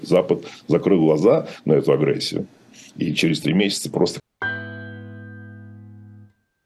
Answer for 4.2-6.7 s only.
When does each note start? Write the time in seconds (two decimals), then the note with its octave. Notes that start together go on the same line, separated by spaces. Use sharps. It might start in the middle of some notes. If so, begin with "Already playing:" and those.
4.42 G#2 B3 E4 G6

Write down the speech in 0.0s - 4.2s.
Запад закрыл глаза на эту агрессию. И через три месяца просто